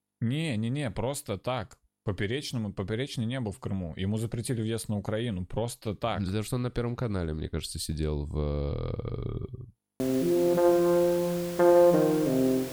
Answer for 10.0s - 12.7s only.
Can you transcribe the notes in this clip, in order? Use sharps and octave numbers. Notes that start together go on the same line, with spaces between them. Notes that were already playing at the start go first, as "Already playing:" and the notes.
Already playing: C3
F3
F3
F3
D#3
C3